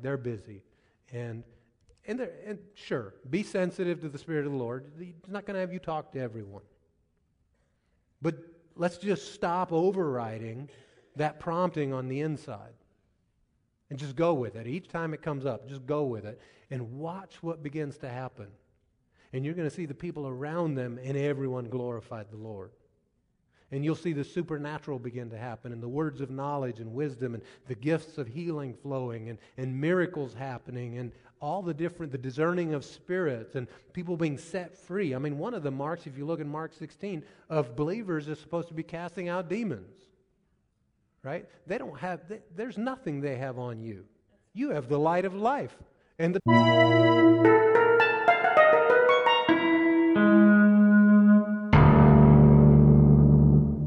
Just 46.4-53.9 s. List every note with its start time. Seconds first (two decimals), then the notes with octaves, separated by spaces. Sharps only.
46.46 A#2 E4 B5
47.45 A4
47.75 A#4
48.00 A5
48.28 F5
48.44 F#5
48.57 D#5
48.73 A#4
48.90 B4
49.09 C#6
49.26 A#5
49.49 E4
50.16 G#3
51.73 D#1 D2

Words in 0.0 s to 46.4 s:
they're busy. And, and, they're, and sure, be sensitive to the Spirit of the Lord. He's not going to have you talk to everyone. But let's just stop overriding that prompting on the inside. And just go with it. Each time it comes up, just go with it and watch what begins to happen. And you're going to see the people around them and everyone glorified the Lord. And you'll see the supernatural begin to happen and the words of knowledge and wisdom and the gifts of healing flowing and, and miracles happening and all the different, the discerning of spirits and people being set free. I mean, one of the marks, if you look in Mark 16, of believers is supposed to be casting out demons right? They don't have, they, there's nothing they have on you. You have the light of life, and the